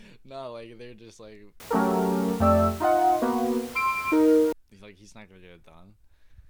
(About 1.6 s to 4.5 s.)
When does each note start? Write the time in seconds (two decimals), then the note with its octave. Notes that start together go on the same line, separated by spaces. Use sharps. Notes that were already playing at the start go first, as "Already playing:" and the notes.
1.70 F#3 A3 C#4 G4 A4 A#4
2.40 F2 A3 G4 D5 E6
2.80 D#4 F4 D#5 F#5
3.22 A#3 B3 F#4 B4
3.75 C6 E6 D7
4.12 D#4 A#4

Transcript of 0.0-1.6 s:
no, like they're just like